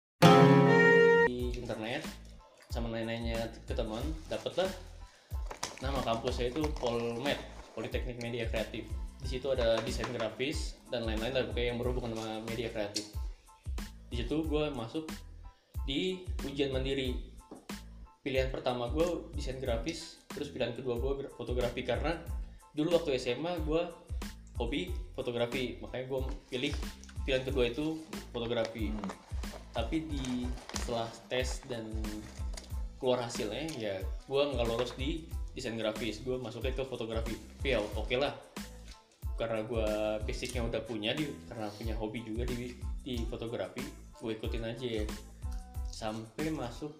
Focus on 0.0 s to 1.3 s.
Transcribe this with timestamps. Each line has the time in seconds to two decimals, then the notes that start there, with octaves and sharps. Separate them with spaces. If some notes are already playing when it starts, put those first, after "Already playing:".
0.22 C#3 F3 C4 G#4
0.67 A#4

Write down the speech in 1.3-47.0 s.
internet sama nanya-nanya ke teman dapet lah nama kampusnya itu Polmed Politeknik Media Kreatif. Di situ ada desain grafis dan lain-lain lah pokoknya yang berhubungan sama media kreatif. Di situ gue masuk di ujian mandiri. Pilihan pertama gue desain grafis terus pilihan kedua gue fotografi. Karena dulu waktu SMA gue hobi fotografi. Makanya gue pilih pilihan kedua itu fotografi. Tapi di setelah tes dan keluar hasilnya ya gue nggak lolos di desain grafis. Gue masuknya ke fotografi. Ya oke lah. Karena gue basicnya udah punya di karena punya hobi juga di di fotografi gue ikutin aja. Ya sampai masuk